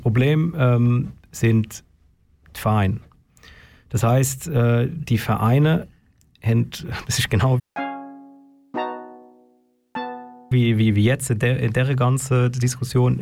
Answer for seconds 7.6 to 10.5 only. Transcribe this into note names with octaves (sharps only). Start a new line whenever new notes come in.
C#4 F5 G#5
B3 D#4 F#4 A5 A#5
B3 A5